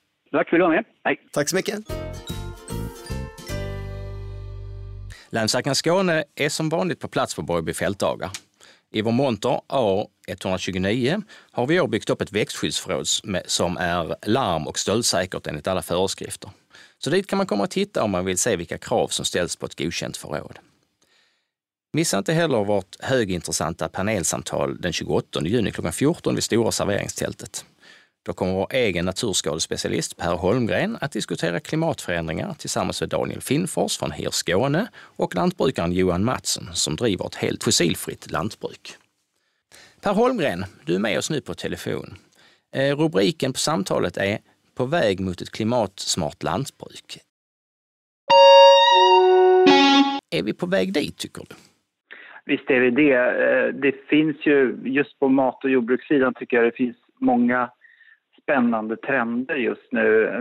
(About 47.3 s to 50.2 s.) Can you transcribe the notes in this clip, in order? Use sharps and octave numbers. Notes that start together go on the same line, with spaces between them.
C#5 A#5
F#4
C#4 G#5